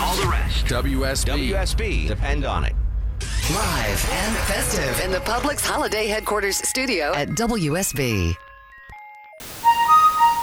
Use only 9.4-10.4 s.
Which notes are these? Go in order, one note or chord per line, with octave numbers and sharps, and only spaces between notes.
A#5
D#6
A#5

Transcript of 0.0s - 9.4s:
All the rest. WSB. WSB. Depend on it. Live and festive in the Publix Holiday Headquarters studio at WSB.